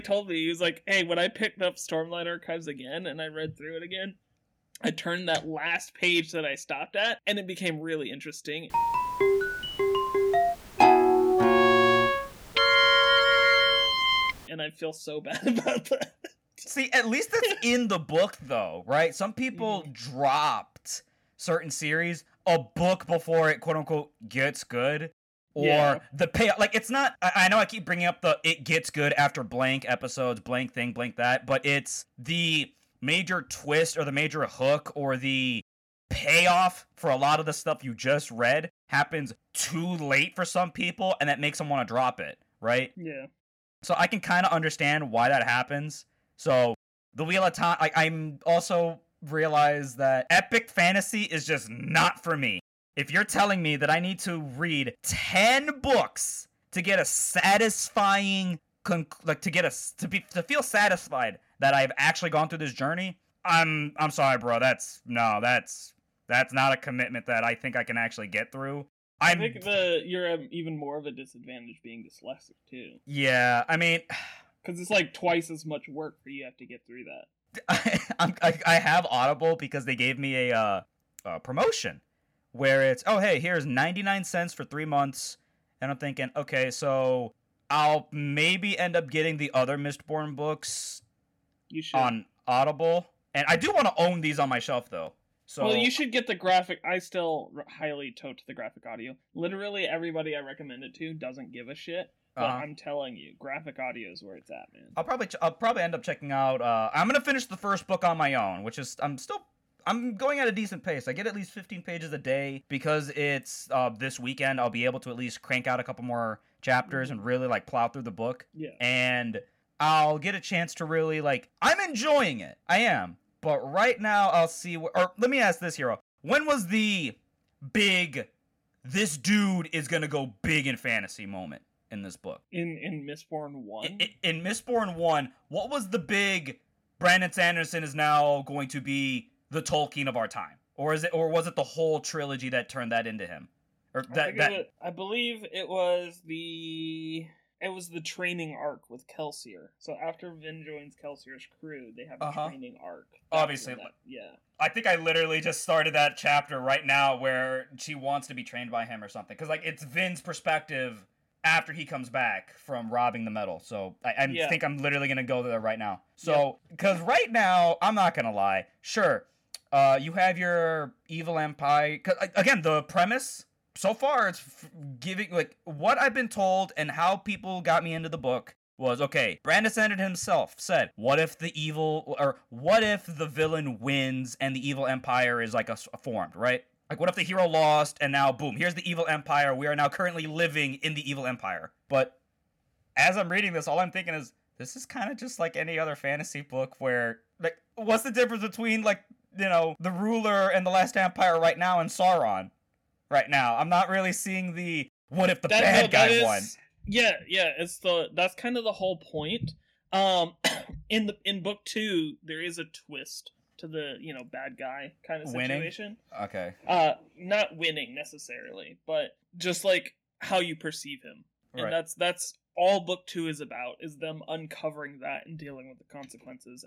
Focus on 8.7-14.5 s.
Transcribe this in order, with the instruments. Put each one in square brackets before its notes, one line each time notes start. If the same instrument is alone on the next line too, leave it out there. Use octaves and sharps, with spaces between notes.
[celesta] A#5
B5
G4
F#6
F#7
G4
C6
G4
F5
[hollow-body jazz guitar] B3 E4 G#5 [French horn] F#4 [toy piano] F#5 A5
[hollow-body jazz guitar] A#2 F4 [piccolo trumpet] C#5
[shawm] A#4 [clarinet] C#5 [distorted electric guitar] C6